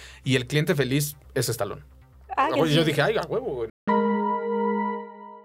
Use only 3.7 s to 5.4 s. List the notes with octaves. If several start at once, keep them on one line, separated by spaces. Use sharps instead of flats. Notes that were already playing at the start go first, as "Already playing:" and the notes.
G#3 A#4 B5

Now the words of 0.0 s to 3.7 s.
Y el cliente feliz es Estalón. Ah, yo dije, ay, a huevo, güey.